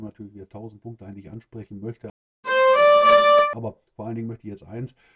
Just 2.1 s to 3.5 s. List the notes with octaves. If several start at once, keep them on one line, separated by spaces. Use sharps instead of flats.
C5
D5
D5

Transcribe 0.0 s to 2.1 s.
mir natürlich wieder tausend Punkte ein, die ich ansprechen möchte.